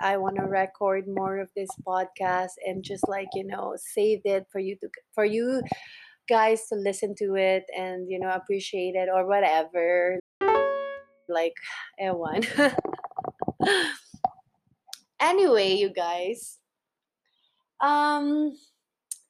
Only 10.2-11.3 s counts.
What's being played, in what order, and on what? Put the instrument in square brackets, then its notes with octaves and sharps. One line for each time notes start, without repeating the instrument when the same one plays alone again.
[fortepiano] G4
A4
C#5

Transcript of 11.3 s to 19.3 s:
Like, ewan. anyway, you guys. Um